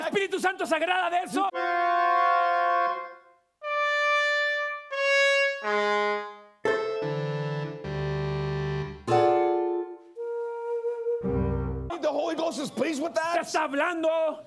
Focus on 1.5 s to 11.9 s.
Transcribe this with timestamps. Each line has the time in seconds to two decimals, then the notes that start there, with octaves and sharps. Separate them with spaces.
1.54 F4 F#4 C5 F5 C6 C#6
3.64 D5
4.92 C#5
5.63 G#3
6.65 A4 C5 E5
7.02 D3 E3
7.84 D2 G3
9.07 F4 G#4 A4 C#5 D5 F#5
10.17 A#4
11.23 C2 F#2 G3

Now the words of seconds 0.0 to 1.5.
Espíritu Santo se agrada de You eso?